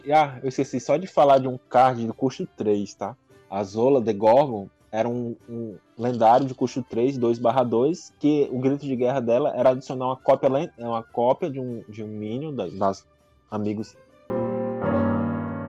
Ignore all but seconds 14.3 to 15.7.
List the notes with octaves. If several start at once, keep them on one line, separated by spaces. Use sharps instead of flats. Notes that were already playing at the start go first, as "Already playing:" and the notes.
Already playing: A#2 G3 C4
G2 D#3 A#3 C#4